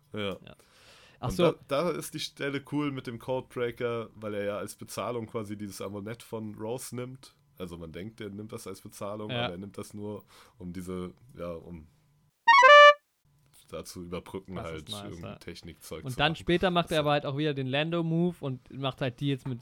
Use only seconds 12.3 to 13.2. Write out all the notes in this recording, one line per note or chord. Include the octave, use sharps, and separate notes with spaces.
A#5
C#6
B5
C5
D5